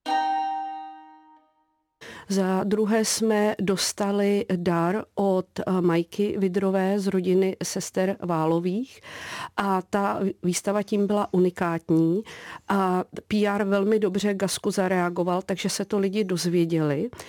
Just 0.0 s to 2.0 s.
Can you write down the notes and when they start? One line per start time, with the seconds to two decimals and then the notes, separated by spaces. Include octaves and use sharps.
0.06 D#4 G5 A#5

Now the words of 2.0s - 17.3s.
za druhé jsme dostali dar od eh, Majky Vidrové z rodiny sester Válových a ta výstava tím byla unikátní a PR velmi dobře Gasku zareagoval, takže se to lidi dozvěděli.